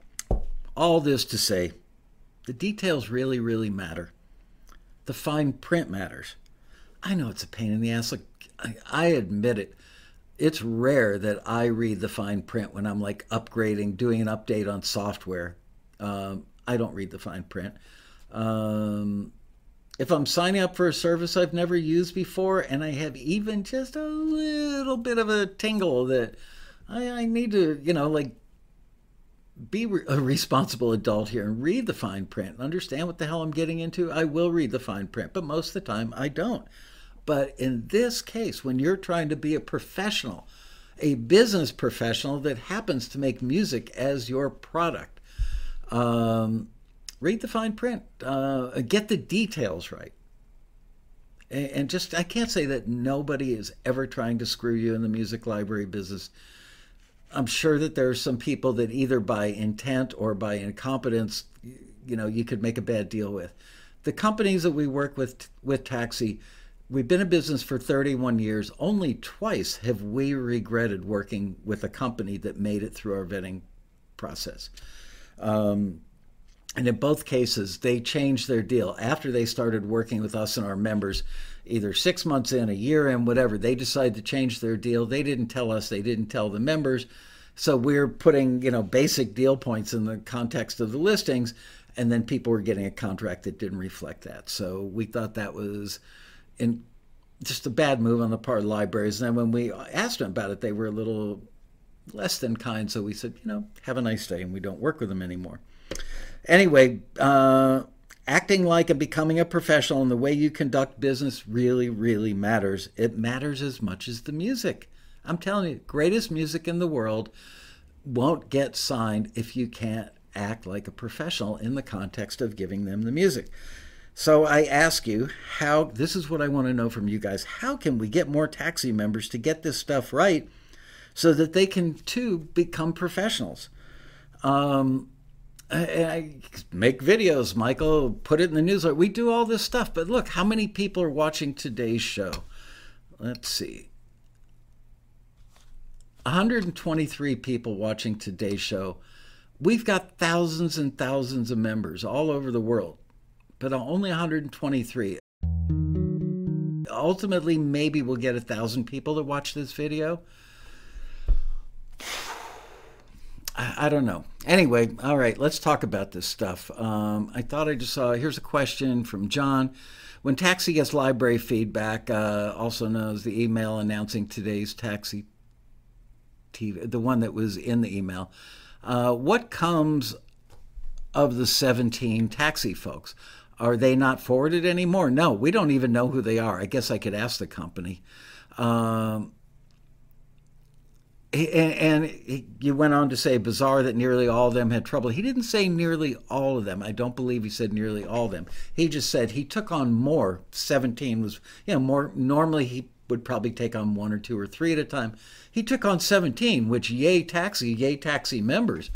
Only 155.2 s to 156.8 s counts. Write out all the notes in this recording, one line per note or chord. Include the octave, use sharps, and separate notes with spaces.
E2
D#3
F#3
F#3
D#3